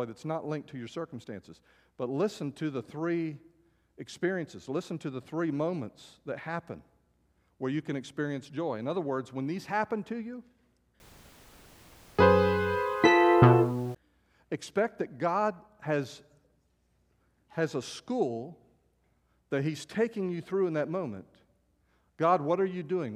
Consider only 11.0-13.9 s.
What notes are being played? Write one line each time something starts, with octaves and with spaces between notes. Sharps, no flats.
F#2 G#4 B4 C5
F4 A4 B6
B2